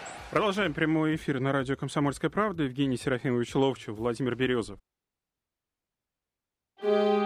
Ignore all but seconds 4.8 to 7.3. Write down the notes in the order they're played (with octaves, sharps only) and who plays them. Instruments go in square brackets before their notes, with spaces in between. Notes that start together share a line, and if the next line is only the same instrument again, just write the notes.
[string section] G#3 G4 [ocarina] G#4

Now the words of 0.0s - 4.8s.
Продолжаем прямой эфир на радио «Комсомольская правда». Евгений Серафимович Ловчев, Владимир Березов.